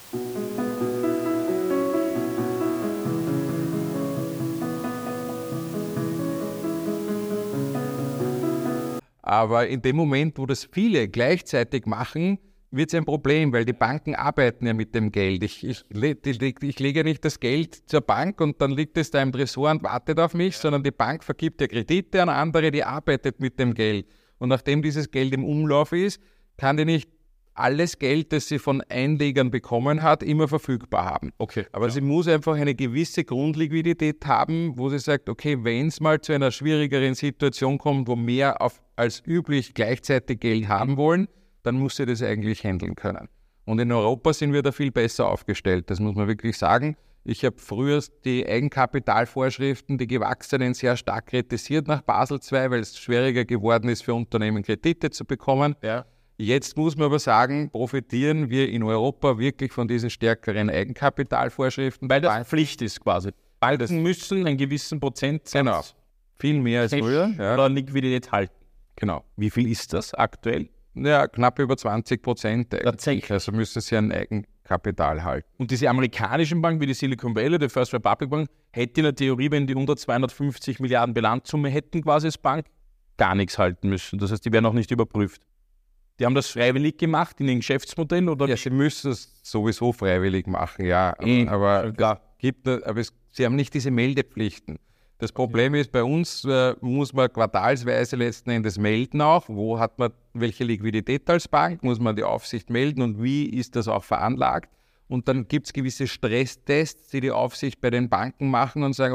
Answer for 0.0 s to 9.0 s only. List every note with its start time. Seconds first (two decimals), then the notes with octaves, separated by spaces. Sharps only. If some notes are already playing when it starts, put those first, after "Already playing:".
0.13 B2
0.35 G#3
0.58 B3
0.81 B2
1.03 E4
1.26 E4
1.48 F#3
1.70 C#4
1.93 E4
2.15 B2
2.38 B2
2.60 E4
2.82 G#3
3.05 E3
3.27 C#3
3.49 E3
3.73 G#3
3.94 C#4
4.17 E3
4.40 E3
4.61 B3
4.84 B3
5.06 B3
5.29 B3
5.52 E3
5.74 G#3
5.96 E3
6.19 C#4
6.40 G#3
6.63 E4
6.86 G#3
7.08 G#3
7.30 G#3
7.53 C#3
7.75 B3
7.98 C#3
8.20 B2
8.43 E4
8.65 B3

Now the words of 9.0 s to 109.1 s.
aber in dem Moment, wo das viele gleichzeitig machen, wird es ein Problem, weil die Banken arbeiten ja mit dem Geld. Ich, ich, ich, ich lege ja nicht das Geld zur Bank und dann liegt es da im Tresor und wartet auf mich, ja. sondern die Bank vergibt ja Kredite an andere, die arbeitet mit dem Geld. Und nachdem dieses Geld im Umlauf ist, kann die nicht alles Geld, das sie von Einlegern bekommen hat, immer verfügbar haben. Okay. Aber ja. sie muss einfach eine gewisse Grundliquidität haben, wo sie sagt, okay, wenn es mal zu einer schwierigeren Situation kommt, wo mehr auf, als üblich gleichzeitig Geld haben wollen, dann muss sie das eigentlich handeln können. Und in Europa sind wir da viel besser aufgestellt, das muss man wirklich sagen. Ich habe früher die Eigenkapitalvorschriften, die Gewachsenen, sehr stark kritisiert nach Basel II, weil es schwieriger geworden ist, für Unternehmen Kredite zu bekommen. Ja. Jetzt muss man aber sagen, profitieren wir in Europa wirklich von diesen stärkeren Eigenkapitalvorschriften. Weil das Pflicht ist quasi. Weil das müssen einen gewissen Prozentsatz genau. viel mehr als früher ja. oder Liquidität halten. Genau. Wie viel ist das aktuell? Ja, knapp über 20 Prozent. Tatsächlich. Also müssen sie ein Eigenkapital halten. Und diese amerikanischen Banken wie die Silicon Valley, die First Republic Bank, hätte in der Theorie, wenn die unter 250 Milliarden Bilanzsumme hätten, quasi als Bank, gar nichts halten müssen. Das heißt, die werden auch nicht überprüft. Die haben das freiwillig gemacht in den Geschäftsmodellen oder? Ja, sie müssen es sowieso freiwillig machen, ja. Mhm. Aber, klar. Gibt, aber es, sie haben nicht diese Meldepflichten. Das Problem okay. ist, bei uns äh, muss man quartalsweise letzten Endes melden auch, wo hat man welche Liquidität als Bank, muss man die Aufsicht melden und wie ist das auch veranlagt. Und dann gibt es gewisse Stresstests, die die Aufsicht bei den Banken machen und sagen,